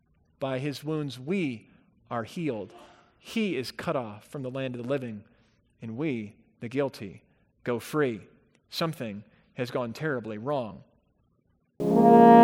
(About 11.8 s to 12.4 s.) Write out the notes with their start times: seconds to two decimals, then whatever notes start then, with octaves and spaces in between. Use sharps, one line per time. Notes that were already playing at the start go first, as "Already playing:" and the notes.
Already playing: C#3 F3 G#3
11.90 A#3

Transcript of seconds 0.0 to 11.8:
By his wounds, we are healed. He is cut off from the land of the living, and we, the guilty, go free. Something has gone terribly wrong.